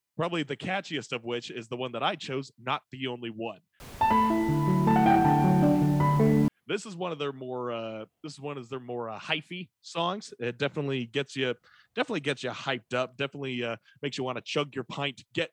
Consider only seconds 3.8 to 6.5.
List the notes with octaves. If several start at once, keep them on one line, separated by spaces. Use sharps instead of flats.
A5
A3 B5
E4
D3
F#3
A3 A5
F#5
E4 F#5 G5
G5
D3 A5
F#3
D4
D3
D3 B5
A3